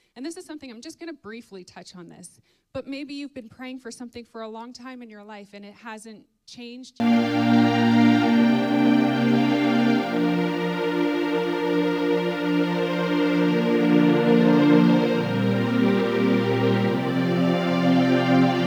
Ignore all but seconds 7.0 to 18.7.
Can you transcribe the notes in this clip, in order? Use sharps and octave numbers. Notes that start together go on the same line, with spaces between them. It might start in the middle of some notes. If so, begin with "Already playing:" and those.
Already playing: A#2 A#3 D4 F5 G5
A#5
G5
C3 A#3 D4
F5
F3 D4 A#4
F3 D4
C5
D3 F3 A#3 D4 A#4
A#4
C5
A#2 G3 C4 A#4
G4
G4
A#4
C3 F3 C4 D5
F5
G5